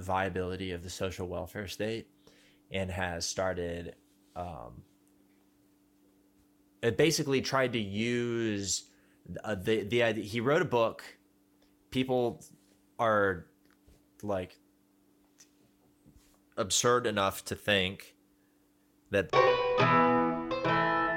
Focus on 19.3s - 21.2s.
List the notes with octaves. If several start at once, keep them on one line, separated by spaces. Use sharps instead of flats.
F#4 G4 A#4 C5
B4
E3 F3 B3
C5
E3 A3